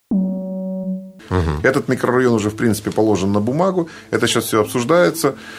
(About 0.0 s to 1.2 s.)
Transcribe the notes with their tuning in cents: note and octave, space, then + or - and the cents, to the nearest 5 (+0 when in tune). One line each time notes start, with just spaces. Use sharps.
F#3 +30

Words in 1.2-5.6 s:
Угу. Этот микрорайон уже, в принципе, положен на бумагу. Это сейчас все обсуждается.